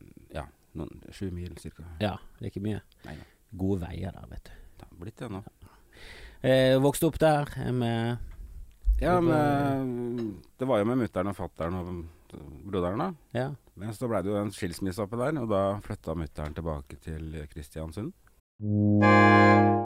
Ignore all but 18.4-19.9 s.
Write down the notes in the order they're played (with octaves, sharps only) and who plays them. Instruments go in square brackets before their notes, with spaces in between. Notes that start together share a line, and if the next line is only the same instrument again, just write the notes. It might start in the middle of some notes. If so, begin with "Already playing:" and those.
[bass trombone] G#2
[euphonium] A#2 [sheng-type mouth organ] C5 D5 G#5